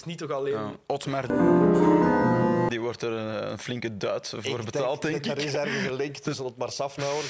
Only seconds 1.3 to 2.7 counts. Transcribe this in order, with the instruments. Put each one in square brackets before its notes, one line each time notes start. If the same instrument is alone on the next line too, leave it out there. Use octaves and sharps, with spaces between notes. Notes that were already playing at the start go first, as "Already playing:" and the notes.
Already playing: [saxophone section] C3 [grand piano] B3 D4
[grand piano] F3
[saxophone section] D3 [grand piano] G#3
[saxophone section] C3
[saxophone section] D3 [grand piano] D#4
[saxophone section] F3 [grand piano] B3
[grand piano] B2
B2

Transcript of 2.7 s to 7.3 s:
die wordt er een, een flinke duit voor betaald, denk, ik. Er is ergens een link tussen Otmar Safnauer,